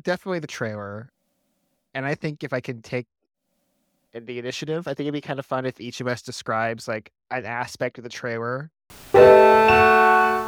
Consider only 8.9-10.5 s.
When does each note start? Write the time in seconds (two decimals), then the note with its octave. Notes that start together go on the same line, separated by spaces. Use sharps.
9.14 A3 G4 B4 D#5 A5
9.68 F#4 E7